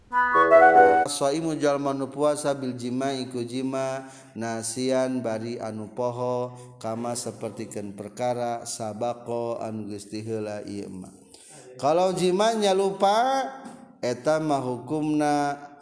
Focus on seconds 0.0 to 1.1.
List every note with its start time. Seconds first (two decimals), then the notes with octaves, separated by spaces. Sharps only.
0.13 B3 B5
0.33 E2 C#6
0.51 E2 E5
0.61 F#5
0.74 G2 F#5